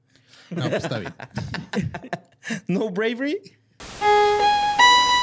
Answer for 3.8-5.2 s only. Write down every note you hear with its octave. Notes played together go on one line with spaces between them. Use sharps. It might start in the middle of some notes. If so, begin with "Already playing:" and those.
G#4
G#5
B5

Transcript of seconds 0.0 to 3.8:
No, pues está bien. No bravery.